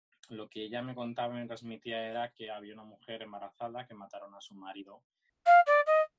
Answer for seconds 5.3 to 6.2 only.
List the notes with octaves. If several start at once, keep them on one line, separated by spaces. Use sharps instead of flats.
F5
D5
D#5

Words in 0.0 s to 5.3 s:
Lo que ella me contaba y me transmitía era que había una mujer embarazada que mataron a su marido